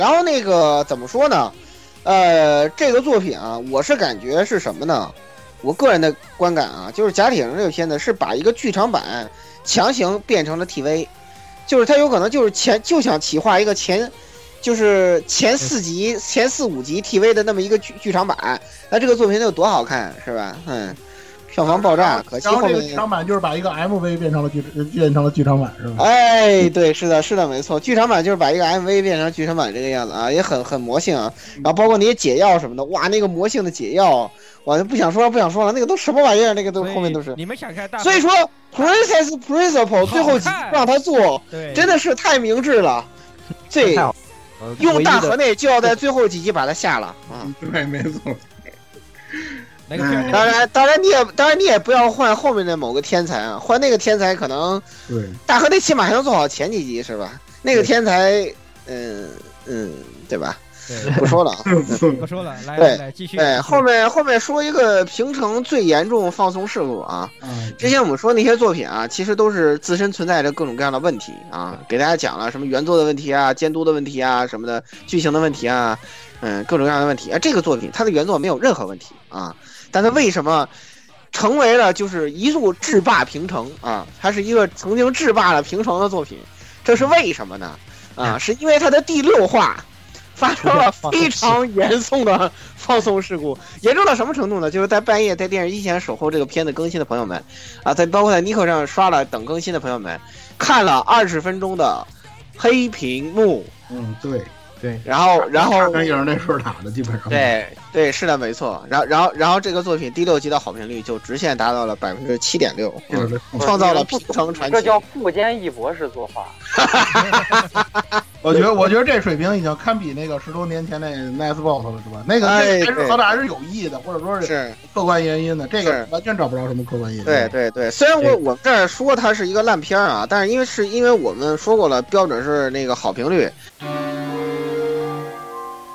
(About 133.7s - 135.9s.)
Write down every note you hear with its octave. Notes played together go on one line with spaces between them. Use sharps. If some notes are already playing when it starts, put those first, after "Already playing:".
D3 C#4 D4 F4 F#4
B3 G#4 A#4 F5
G4 C#5 G5
C6